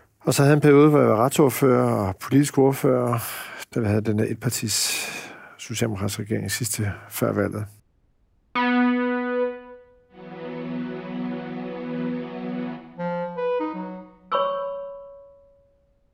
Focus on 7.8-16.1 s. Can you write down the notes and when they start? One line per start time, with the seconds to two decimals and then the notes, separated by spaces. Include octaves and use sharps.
8.55 B3
10.07 E3 F#3 B3
12.99 F3
13.37 B4
13.60 D#4
13.74 F#3
14.32 C#5 B5 C#6 E6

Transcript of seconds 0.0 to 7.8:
Og så havde jeg en periode, hvor jeg var retsordfører og politisk ordfører, da vi havde den her etpartis socialdemokratiske regering sidste før valget.